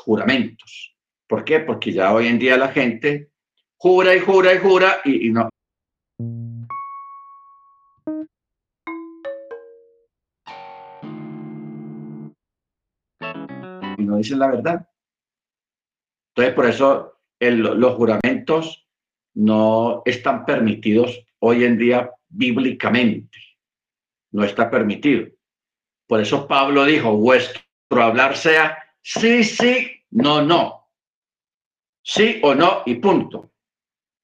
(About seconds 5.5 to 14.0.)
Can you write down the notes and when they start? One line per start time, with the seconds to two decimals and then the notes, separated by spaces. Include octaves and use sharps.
6.20 A#2
6.70 C#6
8.07 D#4
8.87 E4
9.25 C#5
9.51 A#4
10.47 A#4 C#5 F#5 G5 A5 A#5
11.02 D3 D#3 A3 D#4 F4
13.21 E2 A4 C#5 E5
13.34 C#2 C#3 E3
13.49 C2 C#4
13.63 F#3
13.82 G2 G3 C4 D4 F#4 B5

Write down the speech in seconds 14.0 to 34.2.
y no dicen la verdad. Entonces, por eso los juramentos no están permitidos hoy en día bíblicamente. No está permitido. Por eso Pablo dijo, vuestro hablar sea sí, sí, no, no. Sí o no y punto.